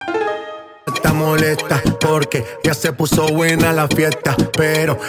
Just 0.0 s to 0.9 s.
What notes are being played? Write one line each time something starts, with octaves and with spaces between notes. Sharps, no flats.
G5
F4
A4
G#4
D#5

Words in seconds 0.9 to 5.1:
está molesta porque ya se puso buena la fiesta. Pero